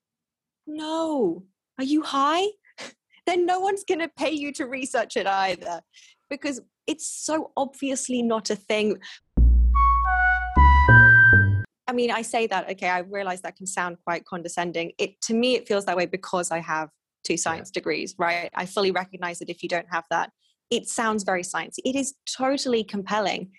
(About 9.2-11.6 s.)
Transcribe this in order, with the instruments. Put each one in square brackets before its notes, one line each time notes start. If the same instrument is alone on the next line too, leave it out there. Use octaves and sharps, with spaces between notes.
[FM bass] A#1
[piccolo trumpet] C#6
F#5
[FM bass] C#2 [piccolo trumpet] B5
[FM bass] A#2 [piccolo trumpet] G6
[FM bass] G2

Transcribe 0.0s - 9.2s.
no. Are you high? then no one's going to pay you to research it either because it's so obviously not a thing.